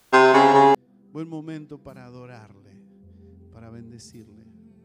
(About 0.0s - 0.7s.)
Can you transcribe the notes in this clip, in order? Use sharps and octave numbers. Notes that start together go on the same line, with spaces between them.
C3
C#3
C#3